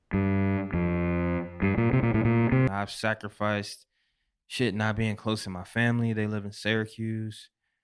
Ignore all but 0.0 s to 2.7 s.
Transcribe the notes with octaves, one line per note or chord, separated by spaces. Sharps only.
G2
F2
G2
A#2
C3
A#2
A2
A#2
C3